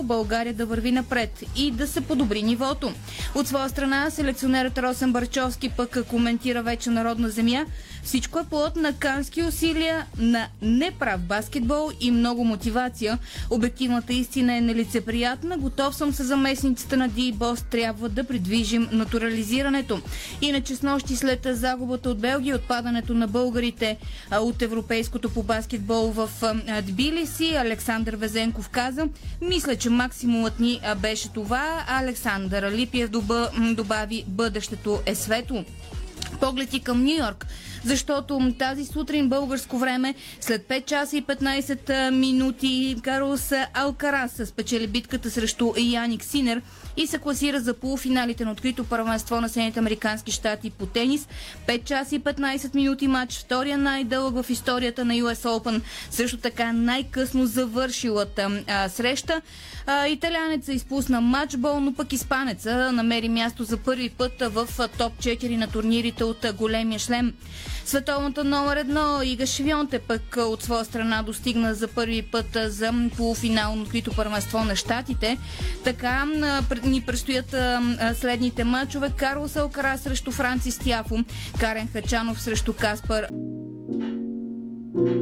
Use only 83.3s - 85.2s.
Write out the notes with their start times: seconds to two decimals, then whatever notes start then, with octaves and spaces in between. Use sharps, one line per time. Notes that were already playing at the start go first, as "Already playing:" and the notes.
Already playing: B2 G#3 D#4
83.88 A#3 C#4 F#4
84.94 B2 F#3 C#4 F4 B4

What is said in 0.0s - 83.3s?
България да върви напред и да се подобри нивото. От своя страна, селекционерът Росен Барчовски пък коментира вече народна земя. Всичко е плод на кански усилия, на неправ баскетбол и много мотивация. Обективната истина е нелицеприятна. Готов съм с заместниците на Ди Бос. Трябва да придвижим натурализирането. Иначе с нощи след загубата от Белгия, отпадането на българите от европейското по баскетбол в Тбилиси, Александър Везенков каза, мисля, че максимумът ни беше това. Александър Липиев добави, бъдещето е светло. Погледи към Нью Йорк. Защото тази сутрин българско време след 5 часа и 15 минути Карлос Алкарас спечели битката срещу Яник Синер и се класира за полуфиналите на открито първенство на Съединените Американски щати по тенис. 5 часа и 15 минути матч, втория най-дълъг в историята на US Open, също така най-късно завършилата а, среща. А, италянеца изпусна матчбол, но пък испанеца намери място за първи път в топ 4 на турнирите от големия шлем. Световната номер едно Ига Швионте пък от своя страна достигна за първи път за полуфинал на открито първенство на щатите. Така ни предстоят следните матчове. Карлос Алкара срещу Францис Тяфо, Карен Хачанов срещу Каспар